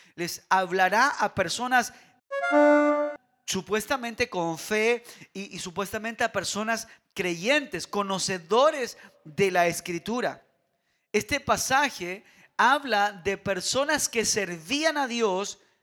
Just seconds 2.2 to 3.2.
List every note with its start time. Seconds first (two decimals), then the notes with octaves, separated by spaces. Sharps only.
2.32 C#5
2.42 F5
2.52 D4